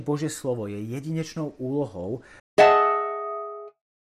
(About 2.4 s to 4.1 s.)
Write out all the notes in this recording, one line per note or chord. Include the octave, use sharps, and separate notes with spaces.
G#4 D#5 E5 F#5 A5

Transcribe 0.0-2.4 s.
Božie slovo je jedinečnou úlohou